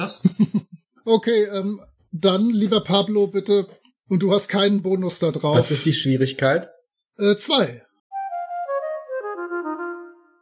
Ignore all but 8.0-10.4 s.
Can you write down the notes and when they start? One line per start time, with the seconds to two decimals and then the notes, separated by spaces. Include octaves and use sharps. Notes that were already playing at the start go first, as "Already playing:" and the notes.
8.13 G5
8.30 F5
8.49 F5
8.67 C#5
8.81 D#5
9.08 C5
9.22 G#4
9.36 F4
9.50 F4
9.63 D#4
9.77 F4